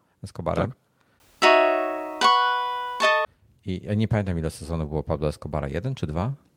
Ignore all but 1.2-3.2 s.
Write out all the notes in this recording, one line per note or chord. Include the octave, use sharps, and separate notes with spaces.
D#4 F#4 C#5 E5
B4 F#5 C#6
A4 D#5 A5 C#6